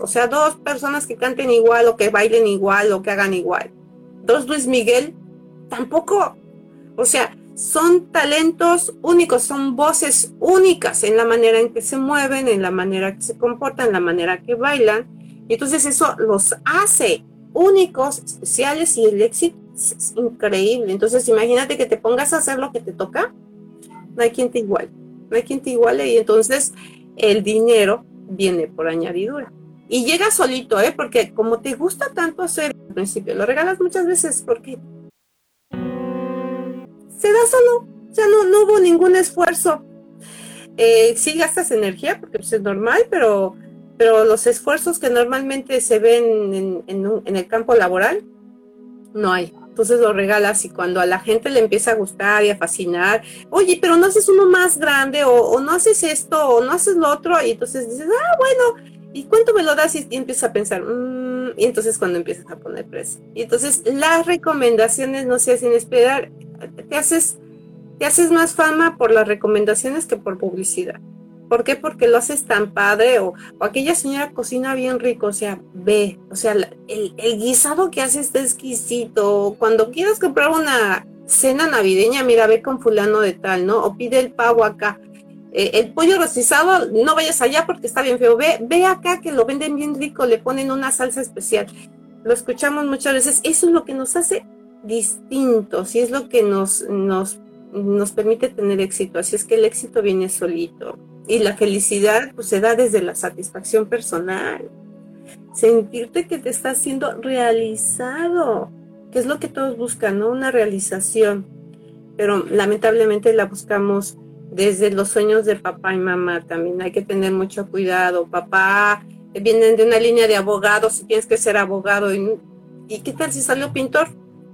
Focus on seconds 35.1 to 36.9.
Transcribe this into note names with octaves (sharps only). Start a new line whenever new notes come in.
F#3 B3 C4